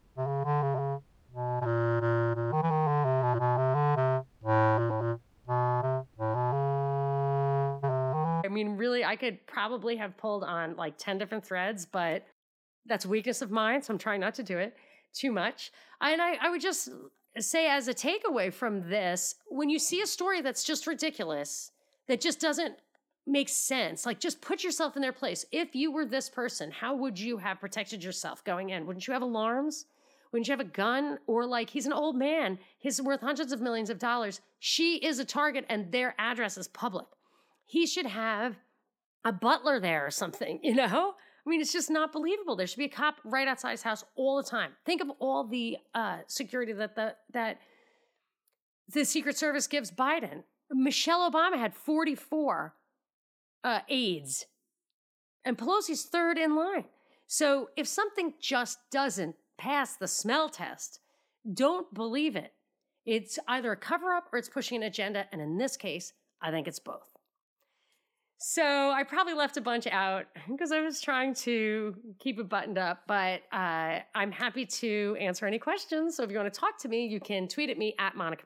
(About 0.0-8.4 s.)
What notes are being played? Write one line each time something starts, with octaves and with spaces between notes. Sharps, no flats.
C3
C#3
D3
C#3
C3
C#3
B2
B2
A#2
A#2
A#2
D#3
E3
D#3
D3
C3
B2
A#2
B2
C3
D3
C3
A2
A#2
A2
A#2
B2
C3
A2
B2
C#3
C#3
C3
D#3
E3